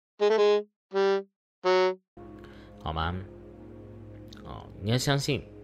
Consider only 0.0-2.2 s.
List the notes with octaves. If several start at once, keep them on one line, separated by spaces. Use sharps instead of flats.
G#3
A3
G#3
G3
F#3